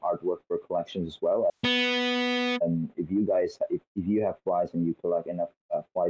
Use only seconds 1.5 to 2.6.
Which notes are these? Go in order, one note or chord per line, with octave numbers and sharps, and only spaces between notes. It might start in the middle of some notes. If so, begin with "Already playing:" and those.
B3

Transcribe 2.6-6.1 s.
And if you guys if, if you have flies and you collect enough uh, fly